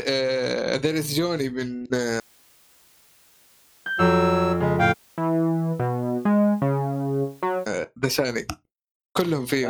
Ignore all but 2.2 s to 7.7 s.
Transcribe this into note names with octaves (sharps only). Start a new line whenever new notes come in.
G6
F2 F#3 E6
C#3 G#3
A2 F5 G5
E3
B2
G#3
C#3
F#3